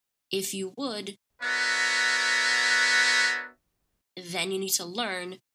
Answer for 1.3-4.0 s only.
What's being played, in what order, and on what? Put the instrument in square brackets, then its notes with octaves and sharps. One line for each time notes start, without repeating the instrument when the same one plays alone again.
[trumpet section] B3 D4 F#4 A#4 C#5 E5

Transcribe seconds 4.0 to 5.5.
then you need to learn